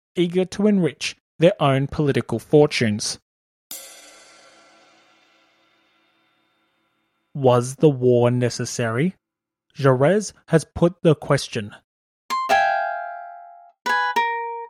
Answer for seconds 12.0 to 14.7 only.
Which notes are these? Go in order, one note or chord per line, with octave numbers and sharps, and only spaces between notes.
C6
E5 F5 G5 G#5
B4 G#5
A#4